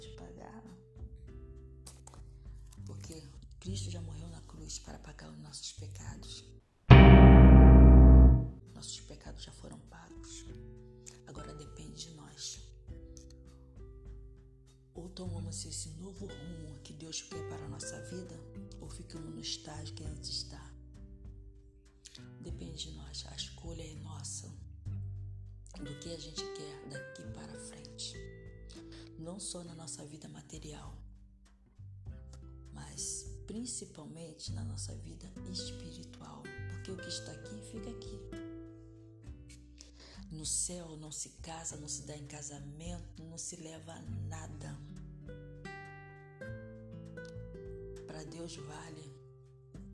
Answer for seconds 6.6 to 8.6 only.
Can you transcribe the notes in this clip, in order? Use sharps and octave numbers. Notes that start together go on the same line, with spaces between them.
B1 C3 D#3 G3